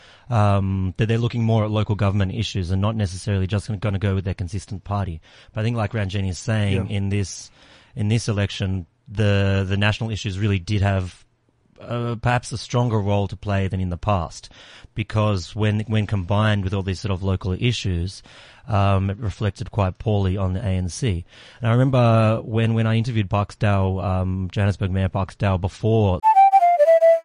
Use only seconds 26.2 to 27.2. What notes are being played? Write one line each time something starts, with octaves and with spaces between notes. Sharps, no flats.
A5
G5
G5
F5
D5
E5
E5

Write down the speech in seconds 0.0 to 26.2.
um, that they're looking more at local government issues and not necessarily just going to go with their consistent party. But I think, like Ranjeni is saying, Yeah. in this in this election, the the national issues really did have uh, perhaps a stronger role to play than in the past, because when when combined with all these sort of local issues, um, it reflected quite poorly on the ANC. And I remember when when I interviewed Parks Tau, um, Johannesburg Mayor Parks Tau before